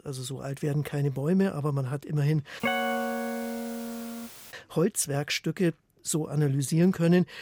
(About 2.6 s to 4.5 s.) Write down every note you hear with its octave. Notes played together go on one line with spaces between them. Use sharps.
A#3 C#5 F#5